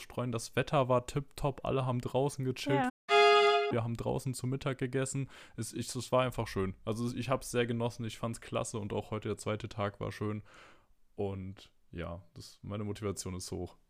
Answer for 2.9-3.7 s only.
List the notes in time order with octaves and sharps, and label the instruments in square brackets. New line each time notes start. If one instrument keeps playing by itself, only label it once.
[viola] G#4 F5